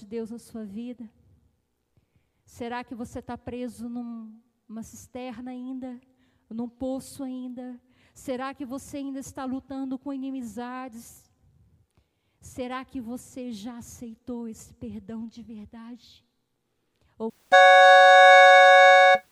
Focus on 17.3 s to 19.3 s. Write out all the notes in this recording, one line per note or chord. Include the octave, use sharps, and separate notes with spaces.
C#5 F#5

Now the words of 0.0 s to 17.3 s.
de Deus na sua vida? Será que você está preso numa cisterna ainda? Num poço ainda? Será que você ainda está lutando com inimizades? Será que você já aceitou esse perdão de verdade? Ou